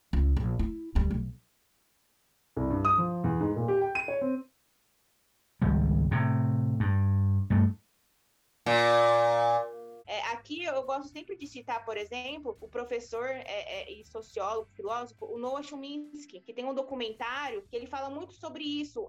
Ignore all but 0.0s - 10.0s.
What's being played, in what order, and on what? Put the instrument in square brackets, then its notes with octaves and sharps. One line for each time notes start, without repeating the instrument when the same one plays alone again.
[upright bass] C#2
A#1
E4
D2 G3
B1
[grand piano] C2
G2
D#6
F3
E2
G#2
A#2
G4
G5
D#7
C#5
C4
[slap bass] G#1 C#2 G3
A2 C3
G2
G2 A3
[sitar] A#2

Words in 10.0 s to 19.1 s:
É, aqui eu gosto sempre de citar, por exemplo, o professor é, é, e sociólogo, filósofo, o Noah que tem um documentário que ele fala muito sobre isso.